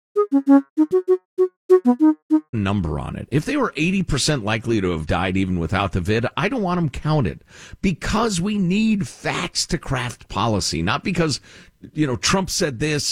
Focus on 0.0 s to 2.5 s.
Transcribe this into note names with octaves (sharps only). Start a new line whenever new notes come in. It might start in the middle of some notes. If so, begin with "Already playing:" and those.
G#4
C#4
C#4
D#4
F#4
F#4
F#4
F#4
B3
D#4
D#4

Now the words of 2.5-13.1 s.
number on it. If they were 80% likely to have died even without the vid, I don't want them counted because we need facts to craft policy, not because, you know, Trump said this